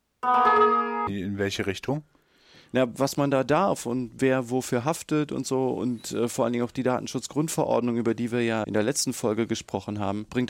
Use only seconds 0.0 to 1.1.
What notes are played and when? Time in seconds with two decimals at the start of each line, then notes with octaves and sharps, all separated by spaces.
0.23 B3
0.34 A#3
0.45 G#4
0.56 A#3